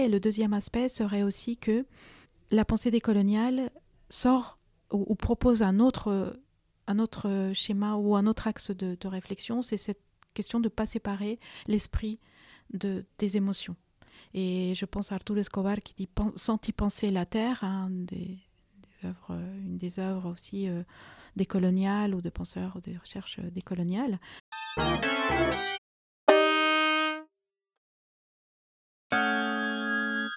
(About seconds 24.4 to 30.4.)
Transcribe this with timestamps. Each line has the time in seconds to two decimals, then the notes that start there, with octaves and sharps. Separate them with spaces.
24.52 A5 D#6 G6
24.77 C#2 D#3 A#3 D#5 G#5
25.02 C4 C#4 A4 E5 F#6
25.29 C#2 C3 E4 A4 C#6
25.51 G4 F#5 G5
26.28 D#4 G4 D5 D#5
29.12 A3 C#4 F#5 D#6 F6 G6 G#6